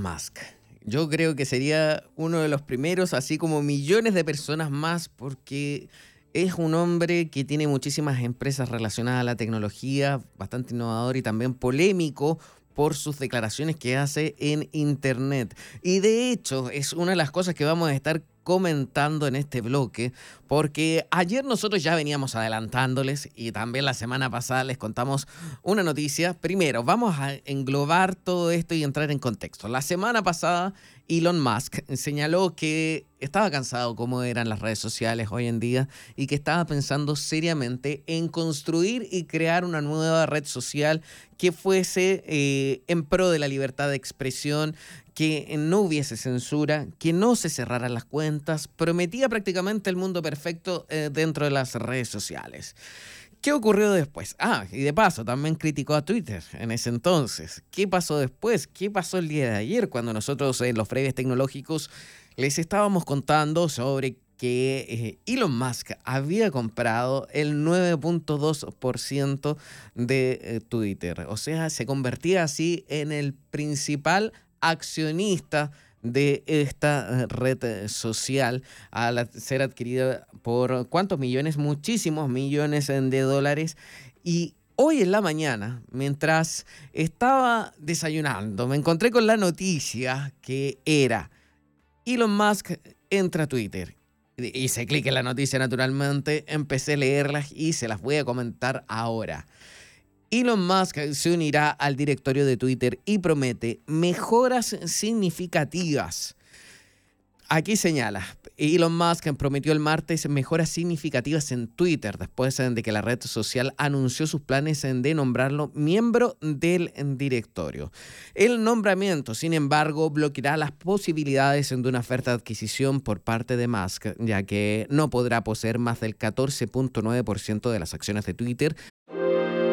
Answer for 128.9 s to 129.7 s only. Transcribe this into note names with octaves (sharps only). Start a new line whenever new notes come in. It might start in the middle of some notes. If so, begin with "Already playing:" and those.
F3 A#3 D#4 G4 C5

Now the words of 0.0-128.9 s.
Musk? Yo creo que sería uno de los primeros, así como millones de personas más, porque es un hombre que tiene muchísimas empresas relacionadas a la tecnología, bastante innovador y también polémico por sus declaraciones que hace en Internet. Y de hecho es una de las cosas que vamos a estar comentando en este bloque, porque ayer nosotros ya veníamos adelantándoles y también la semana pasada les contamos una noticia. Primero, vamos a englobar todo esto y entrar en contexto. La semana pasada Elon Musk señaló que estaba cansado como eran las redes sociales hoy en día y que estaba pensando seriamente en construir y crear una nueva red social que fuese eh, en pro de la libertad de expresión, que no hubiese censura, que no se cerraran las cuentas, prometía prácticamente el mundo perfecto eh, dentro de las redes sociales. ¿Qué ocurrió después? Ah, y de paso, también criticó a Twitter en ese entonces. ¿Qué pasó después? ¿Qué pasó el día de ayer cuando nosotros en los breves tecnológicos les estábamos contando sobre que eh, Elon Musk había comprado el 9.2% de eh, Twitter. O sea, se convertía así en el principal accionista de esta eh, red eh, social al ser adquirida por cuántos millones, muchísimos millones de dólares. Y hoy en la mañana, mientras estaba desayunando, me encontré con la noticia que era Elon Musk entra a Twitter. Y se clica en la noticia naturalmente, empecé a leerlas y se las voy a comentar ahora. Elon Musk se unirá al directorio de Twitter y promete mejoras significativas Aquí señala, Elon Musk prometió el martes mejoras significativas en Twitter después de que la red social anunció sus planes de nombrarlo miembro del directorio. El nombramiento, sin embargo, bloqueará las posibilidades de una oferta de adquisición por parte de Musk, ya que no podrá poseer más del 14.9% de las acciones de Twitter,